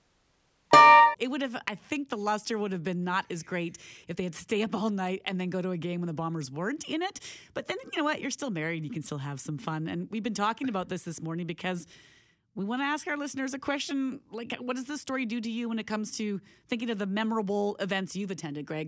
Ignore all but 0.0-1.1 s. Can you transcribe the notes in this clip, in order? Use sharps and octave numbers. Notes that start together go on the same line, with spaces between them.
D5 A#5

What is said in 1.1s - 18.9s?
It would have, I think the luster would have been not as great if they had to stay up all night and then go to a game when the Bombers weren't in it. But then, you know what? You're still married. You can still have some fun. And we've been talking about this this morning because we want to ask our listeners a question like, what does this story do to you when it comes to thinking of the memorable events you've attended, Greg?